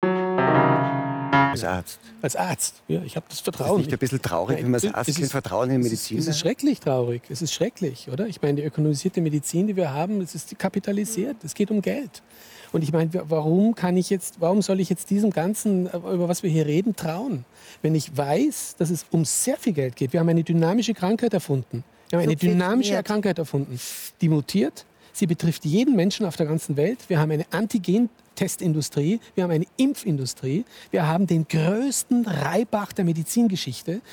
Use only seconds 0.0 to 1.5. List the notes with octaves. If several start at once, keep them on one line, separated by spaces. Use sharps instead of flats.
F#3
C3
D#3
C#3
C#3